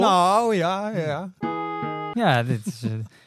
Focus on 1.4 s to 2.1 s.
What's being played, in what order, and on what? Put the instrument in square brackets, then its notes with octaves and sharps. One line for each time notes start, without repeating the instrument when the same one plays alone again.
[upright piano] E3 [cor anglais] G#4
[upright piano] D#3